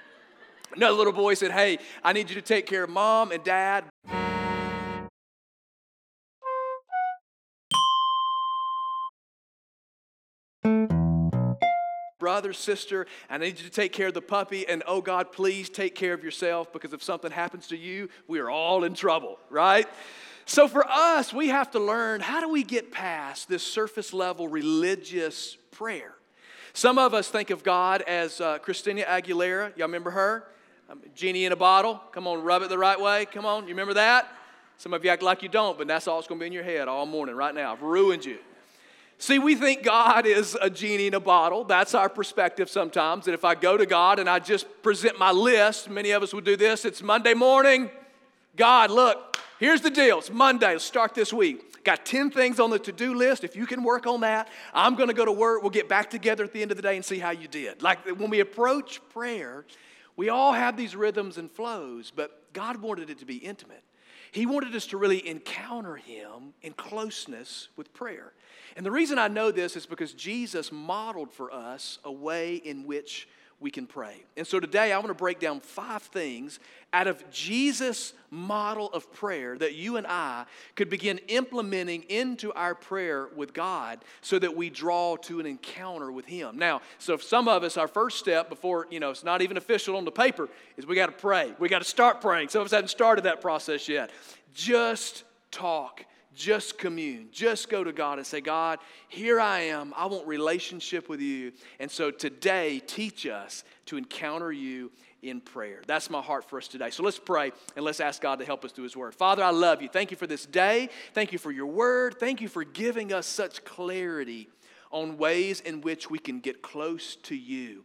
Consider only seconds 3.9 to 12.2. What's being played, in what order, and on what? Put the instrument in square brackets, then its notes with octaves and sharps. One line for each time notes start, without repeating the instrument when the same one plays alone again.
[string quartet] D2 G#2 F#3 A#4
[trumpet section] C5
F#5
[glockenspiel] C6 G7
[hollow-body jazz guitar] A3
E2
B1
F5